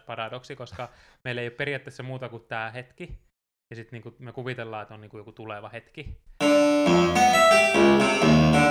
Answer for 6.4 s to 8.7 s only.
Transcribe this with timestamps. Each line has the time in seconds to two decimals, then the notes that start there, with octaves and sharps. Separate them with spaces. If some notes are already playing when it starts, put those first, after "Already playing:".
6.41 D3
6.86 F2
7.16 B3
7.33 E5
7.51 G4
7.75 C#2
8.00 C3
8.22 D#2
8.53 D3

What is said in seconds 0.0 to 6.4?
paradoksi, koska meillä ei ole periaatteessa muuta kuin tämä hetki, ja sitten niin me kuvitellaan, että on niin joku tuleva hetki,